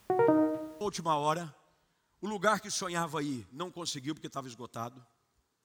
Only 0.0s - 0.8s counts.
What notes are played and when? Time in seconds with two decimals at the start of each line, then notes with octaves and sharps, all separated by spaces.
0.10 F#4
0.19 A#4
0.28 D#4